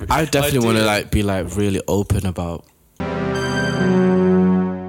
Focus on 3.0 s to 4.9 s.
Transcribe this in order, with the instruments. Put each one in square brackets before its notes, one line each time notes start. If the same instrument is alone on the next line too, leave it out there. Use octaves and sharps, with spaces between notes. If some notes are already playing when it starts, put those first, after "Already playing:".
Already playing: [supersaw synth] E2 C3 G3
G6
F#2 F#3